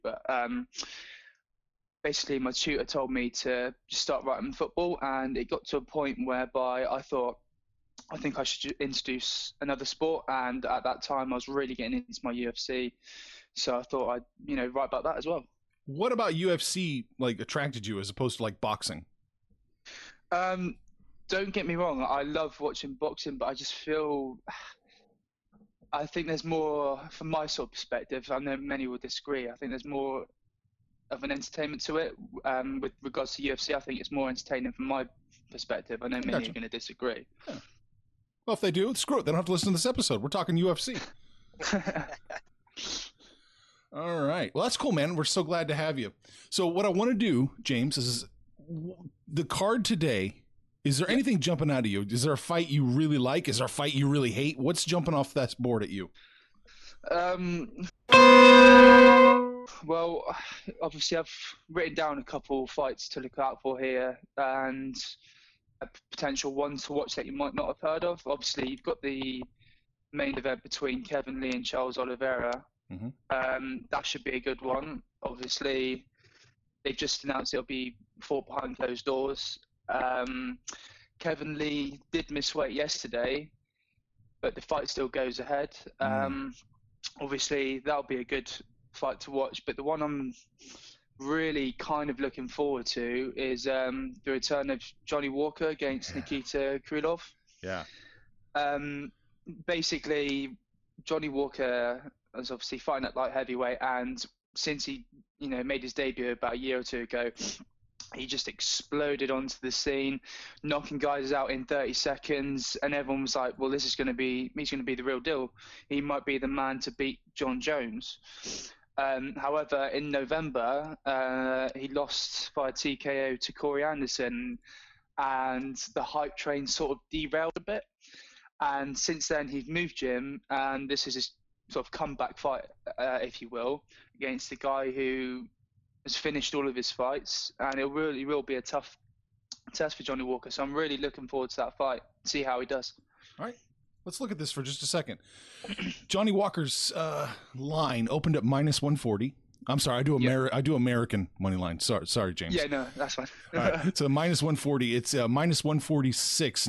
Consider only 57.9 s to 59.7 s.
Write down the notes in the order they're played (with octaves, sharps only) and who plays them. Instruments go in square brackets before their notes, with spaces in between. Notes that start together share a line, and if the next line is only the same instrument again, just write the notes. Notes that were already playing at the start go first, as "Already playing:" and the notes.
[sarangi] B3 [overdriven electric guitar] C5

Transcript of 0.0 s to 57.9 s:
but um, basically, my tutor told me to start writing football, and it got to a point whereby I thought. I think I should introduce another sport, and at that time I was really getting into my UFC, so I thought I'd you know write about that as well. What about UFC like attracted you as opposed to like boxing? Um, don't get me wrong. I love watching boxing, but I just feel. I think there's more, from my sort of perspective. I know many will disagree. I think there's more of an entertainment to it. Um, with regards to UFC, I think it's more entertaining from my perspective. I know many Gotcha. are going to disagree. Well, if they do, screw it. They don't have to listen to this episode. We're talking UFC. All right. Well, that's cool, man. We're so glad to have you. So, what I want to do, James, is the card today. Is there anything jumping out of you? Is there a fight you really like? Is there a fight you really hate? What's jumping off that board at you? Um,